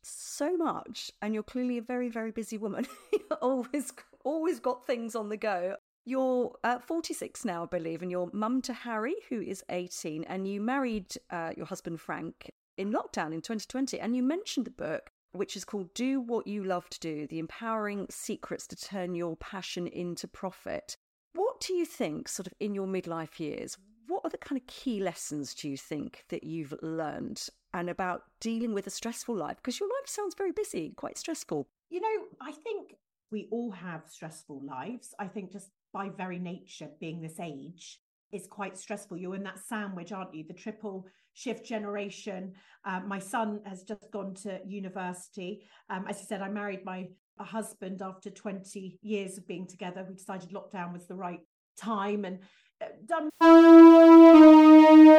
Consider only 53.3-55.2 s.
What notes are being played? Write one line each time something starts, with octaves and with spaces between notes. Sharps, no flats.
E4
D#4
D#4